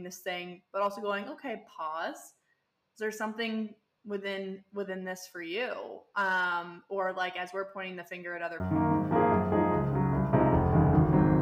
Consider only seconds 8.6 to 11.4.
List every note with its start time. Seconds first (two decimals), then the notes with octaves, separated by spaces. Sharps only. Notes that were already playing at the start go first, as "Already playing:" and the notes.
Already playing: F#2
8.71 D#3 A#3
8.91 G#2
9.11 F3 A#3 F4 G#4
9.31 F#2
9.52 F3 G#3 D#4 G#4
9.72 C#2
9.92 C#3 F#3
10.12 C2
10.33 C3 F3 G#3 D#4
10.52 F1
10.73 D#2 C#3 G#3
10.93 G#1
11.13 G#2 F#3 C4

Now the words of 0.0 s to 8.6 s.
this thing, but also going, okay, pause. Is there something within within this for you um or like as we're pointing the finger at other